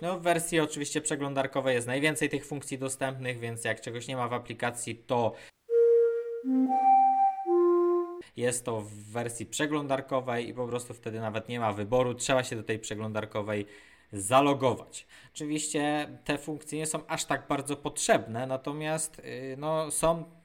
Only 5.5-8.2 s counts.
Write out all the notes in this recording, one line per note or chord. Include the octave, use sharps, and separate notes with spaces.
A#4
C4
G5
F4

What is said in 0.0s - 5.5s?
No w wersji oczywiście przeglądarkowej jest najwięcej tych funkcji dostępnych, więc jak czegoś nie ma w aplikacji, to